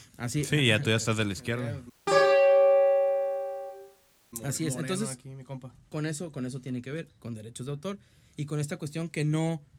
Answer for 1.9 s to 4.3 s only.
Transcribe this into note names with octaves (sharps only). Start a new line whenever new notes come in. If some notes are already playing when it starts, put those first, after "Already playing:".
G4 C#5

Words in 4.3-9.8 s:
Así es, entonces- aquí, mi compa. con eso, con eso tiene que ver, con derechos de autor y con esta cuestión que no,